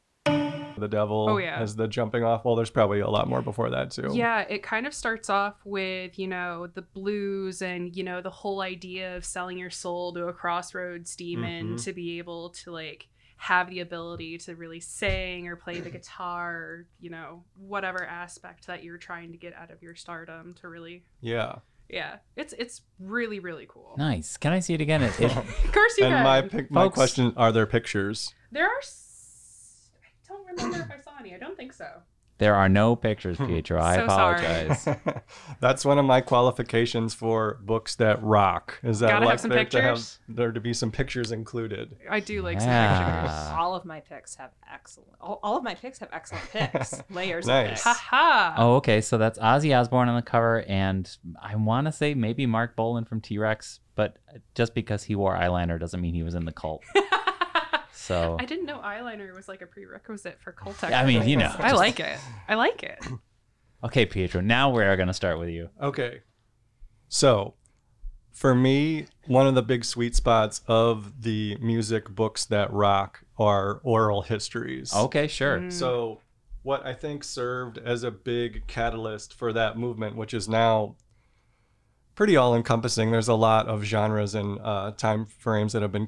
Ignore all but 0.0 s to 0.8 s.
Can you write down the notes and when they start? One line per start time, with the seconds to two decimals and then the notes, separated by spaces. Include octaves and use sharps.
0.26 D4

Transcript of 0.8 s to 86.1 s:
the devil Oh, yeah. as the jumping off. Well, there's probably a lot more before that too. Yeah, it kind of starts off with, you know, the blues and, you know, the whole idea of selling your soul to a crossroads demon Mhm. to be able to, like, have the ability to really sing or play the guitar, or, you know, whatever aspect that you're trying to get out of your stardom to really, Yeah. yeah, it's it's really really cool. Nice. Can I see it again? It, it, Of course you and can. my pic- my Folks- question: Are there pictures? there are. S- I don't remember if I saw any. I don't think so. There are no pictures, hmm. Pietro. I So apologize. That's one of my qualifications for books that rock. Is that Gotta have like some there to have there to be some pictures included? I do like some pictures. All of my picks have excellent. All, all of my picks have excellent picks. Layers Nice. of picks. Haha. Oh, okay. So that's Ozzy Osbourne on the cover, and I want to say maybe Marc Bolan from T Rex, but just because he wore eyeliner doesn't mean he was in the cult. So I didn't know eyeliner was like a prerequisite for cult Yeah, I mean, you know, I just- like it. I like it. okay, Pietro. Now we're gonna start with you. Okay. So, for me, one of the big sweet spots of the music books that rock are oral histories. Okay, sure. Mm. So, what I think served as a big catalyst for that movement, which is now pretty all encompassing, there's a lot of genres and uh, time frames that have been